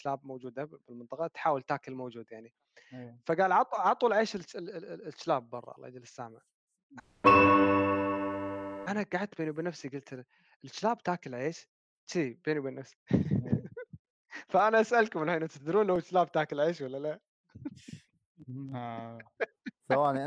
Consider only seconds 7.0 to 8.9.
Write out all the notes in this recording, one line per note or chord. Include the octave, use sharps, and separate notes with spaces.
G2 B4 C#6 E7